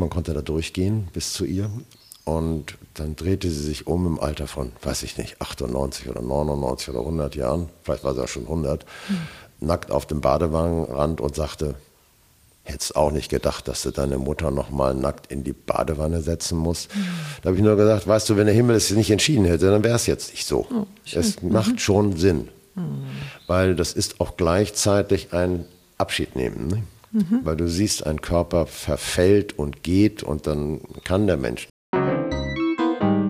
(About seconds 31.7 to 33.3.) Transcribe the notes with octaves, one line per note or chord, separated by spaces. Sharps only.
C#2 F#3
D3 E3 C4
C#2 D#4 B6
E4 C#6 E6
A#3 B3 E4 C5
G#2 D#3 G3 G#3 G4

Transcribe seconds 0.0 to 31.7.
man konnte da durchgehen bis zu ihr. Und dann drehte sie sich um im Alter von, weiß ich nicht, 98 oder 99 oder 100 Jahren, vielleicht war sie auch schon 100, hm. nackt auf dem Badewannenrand und sagte, hättest auch nicht gedacht, dass du deine Mutter noch mal nackt in die Badewanne setzen musst. Mhm. Da habe ich nur gesagt, weißt du, wenn der Himmel es nicht entschieden hätte, dann wäre es jetzt nicht so. Oh, es mhm. macht schon Sinn, mhm. weil das ist auch gleichzeitig ein Abschied nehmen. Ne? Mhm. Weil du siehst, ein Körper verfällt und geht und dann kann der Mensch